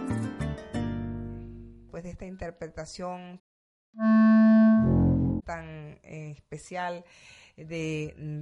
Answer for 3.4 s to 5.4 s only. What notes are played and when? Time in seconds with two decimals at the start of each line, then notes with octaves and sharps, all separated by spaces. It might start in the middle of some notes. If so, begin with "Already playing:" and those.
3.96 A3
4.80 F1